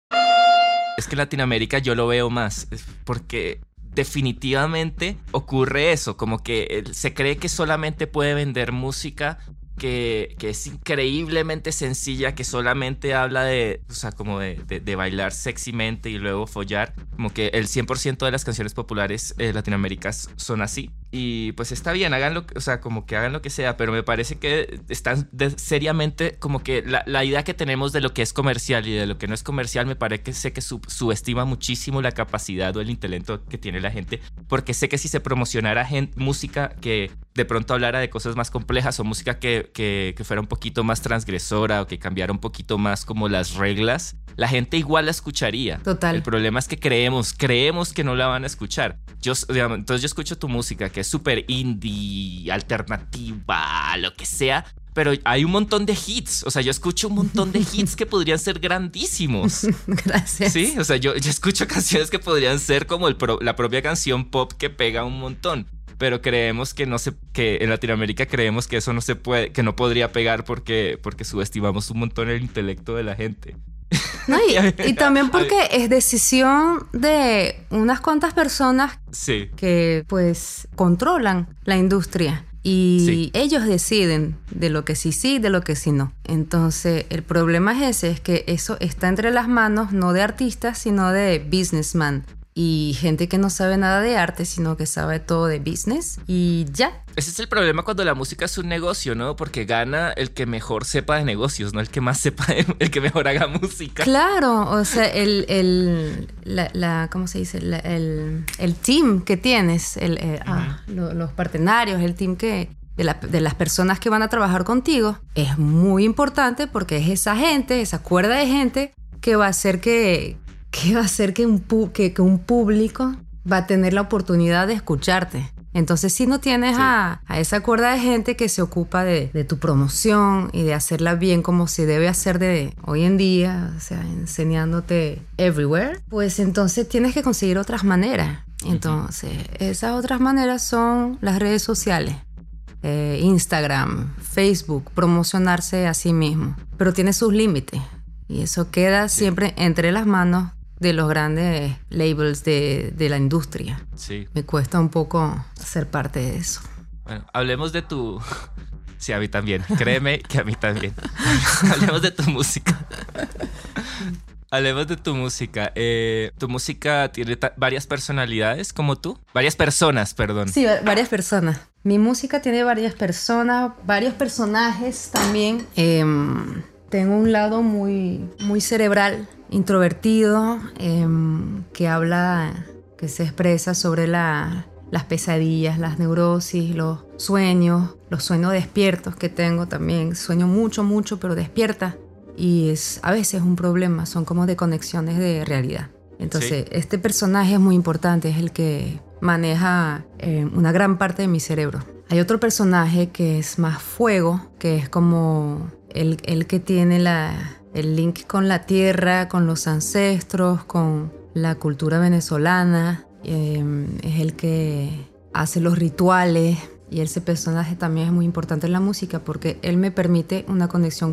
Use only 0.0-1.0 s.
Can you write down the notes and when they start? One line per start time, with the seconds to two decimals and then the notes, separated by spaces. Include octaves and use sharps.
0.12 F5